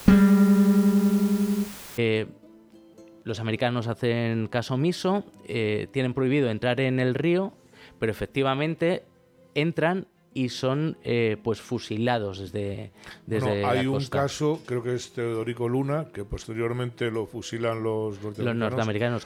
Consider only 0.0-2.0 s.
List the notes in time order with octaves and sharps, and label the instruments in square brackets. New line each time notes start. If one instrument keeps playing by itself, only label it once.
[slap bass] G3 G#3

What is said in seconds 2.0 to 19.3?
Los americanos hacen caso omiso, eh, tienen prohibido entrar en el río, pero efectivamente entran y son eh, pues fusilados desde, desde hay un caso creo que es Teodorico Luna que posteriormente lo fusilan los norteamericanos, los norteamericanos.